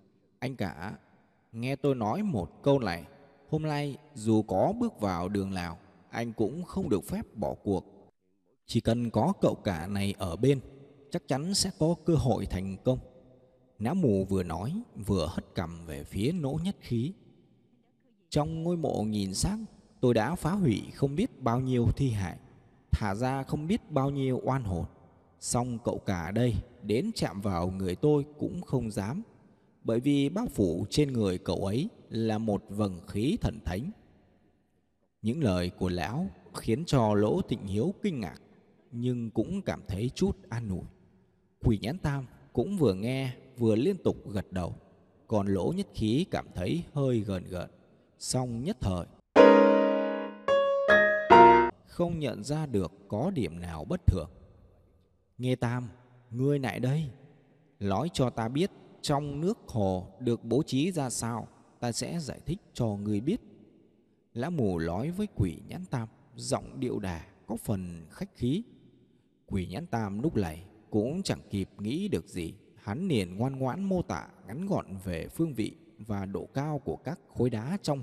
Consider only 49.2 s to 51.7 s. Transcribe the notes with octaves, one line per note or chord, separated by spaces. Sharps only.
G#3 C#4 D#4 A#4 B4 C#5
C#5
D#5 G#6 A#6
B1 F4 A#4 A#5